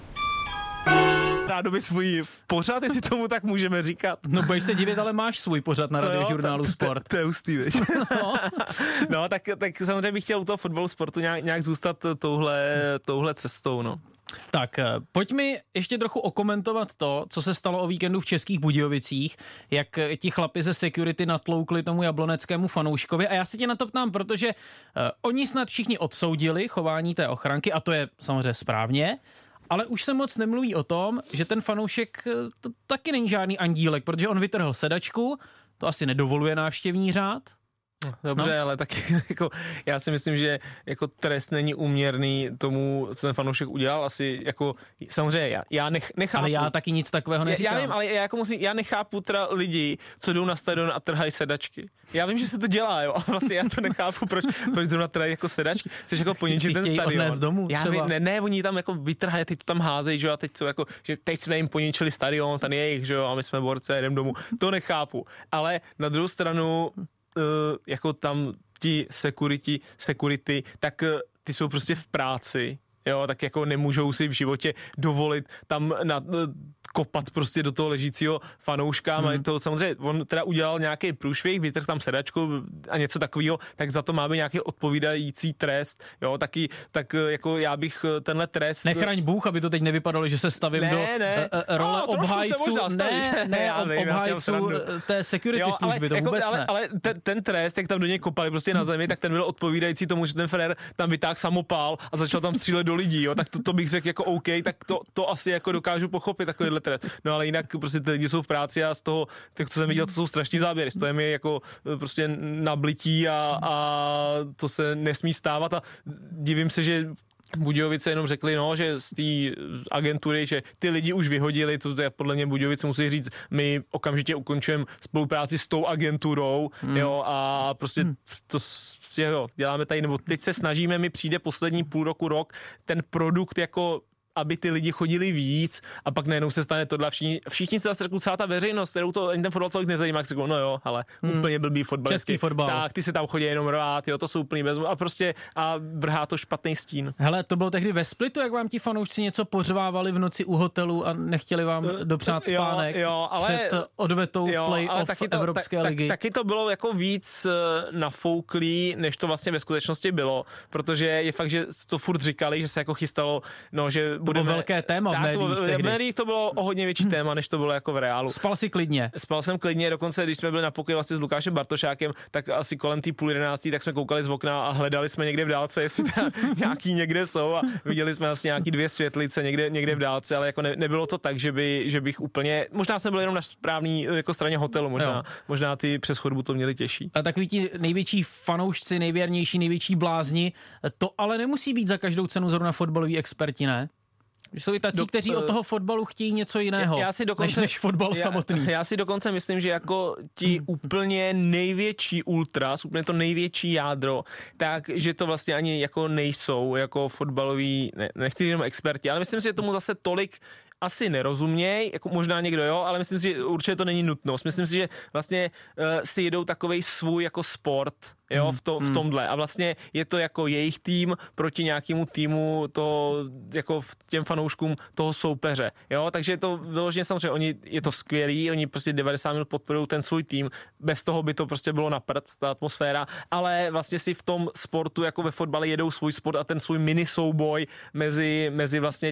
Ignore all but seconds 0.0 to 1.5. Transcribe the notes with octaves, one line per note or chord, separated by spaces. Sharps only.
D6
G#5 B5 D#6
D#3 E4 F#4 A4 C5 C#5 F#5